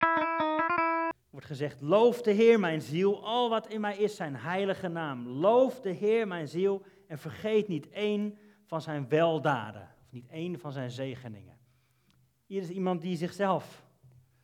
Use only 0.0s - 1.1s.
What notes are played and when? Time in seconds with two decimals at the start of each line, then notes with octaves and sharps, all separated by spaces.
0.03 E4
0.17 D#4
0.21 E4
0.40 D#4
0.59 E4
0.70 F4
0.78 E4